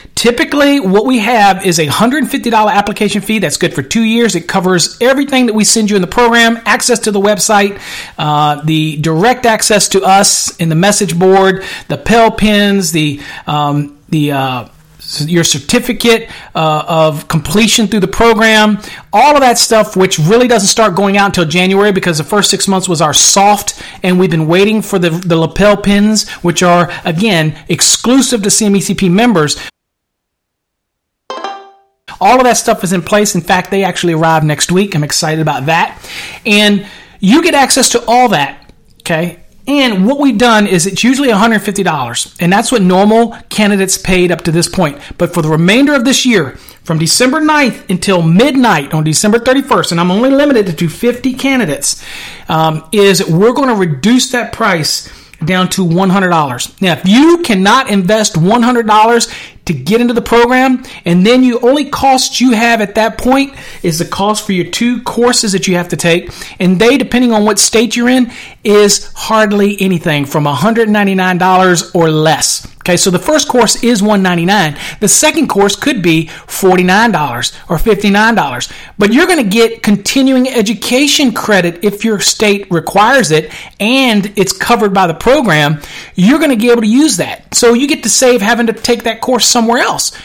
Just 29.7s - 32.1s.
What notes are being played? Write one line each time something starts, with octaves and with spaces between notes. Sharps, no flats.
C5
E4
G4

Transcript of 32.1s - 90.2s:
All of that stuff is in place. In fact, they actually arrive next week. I'm excited about that. And you get access to all that, okay? And what we've done is it's usually $150, and that's what normal candidates paid up to this point. But for the remainder of this year, from December 9th until midnight on December 31st, and I'm only limited to 50 candidates, um, is we're going to reduce that price down to $100. Now, if you cannot invest $100 to get into the program, and then you only cost you have at that point is the cost for your two courses that you have to take, and they, depending on what state you're in, is hardly anything from $199 or less. Okay, so the first course is $199. The second course could be $49 or $59. But you're going to get continuing education credit if your state requires it and it's covered by the program. You're going to be able to use that. So you get to save having to take that course somewhere else.